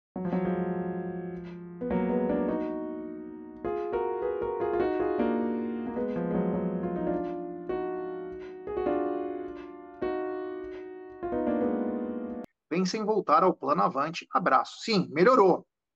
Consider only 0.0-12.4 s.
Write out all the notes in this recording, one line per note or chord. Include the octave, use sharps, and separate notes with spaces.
F#3
F3
F#3
F3 G#3
B3
F#3 A#3
G#3 B3
A#3 D4
D#4 F#4
F4 G#4
F#4 A#4
G#4 B4
F#4 A#4
F4 G#4
F4
D#4 F#4
F4 G#4
A#3 D4
A#3
G#3 B3
F3
G#3
F#3
F#3
F4
D#4
D4 F4
D#4 F#4
G#4
F#4
D4 F4
D#4 F#4
F4
B3 D#4
A#3 D4
G#3 B3